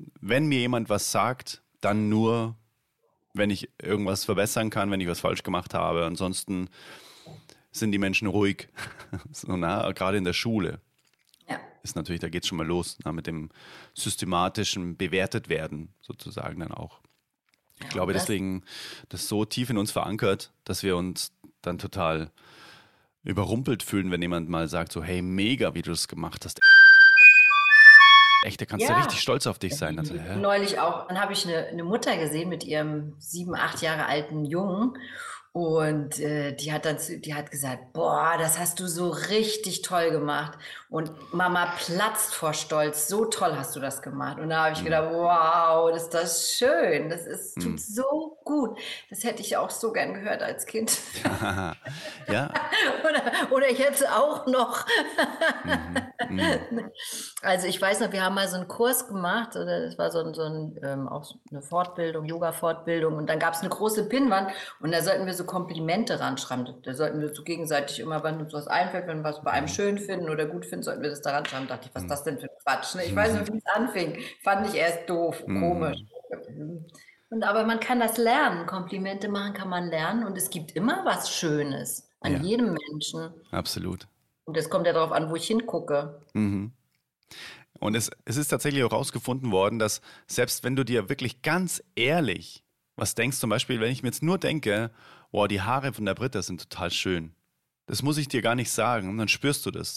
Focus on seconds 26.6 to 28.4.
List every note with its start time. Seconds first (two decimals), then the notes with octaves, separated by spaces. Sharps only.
26.62 G6
27.17 D#7
27.50 D6
27.70 A6
27.99 C#6